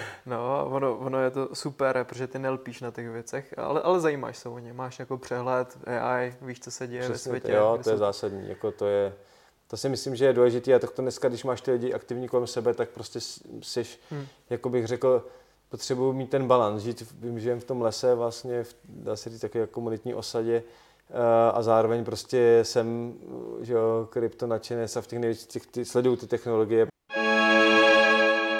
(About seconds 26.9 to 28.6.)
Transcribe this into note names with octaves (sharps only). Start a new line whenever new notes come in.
A3 E4 C#5 G#5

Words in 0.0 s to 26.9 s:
No, ono, ono, je to super, protože ty nelpíš na těch věcech, ale, ale zajímáš se o ně, máš jako přehled AI, víš, co se děje Přesně, ve světě. Jo, to je jsou... zásadní, jako to je, to si myslím, že je důležité a tak to dneska, když máš ty lidi aktivní kolem sebe, tak prostě jsi, hmm. jako bych řekl, potřebuji mít ten balans, žít, žijem v tom lese vlastně, v, dá se říct, také komunitní osadě, a zároveň prostě jsem, že jo, krypto nadšenec a v těch největších, ty, sleduju ty technologie, mm.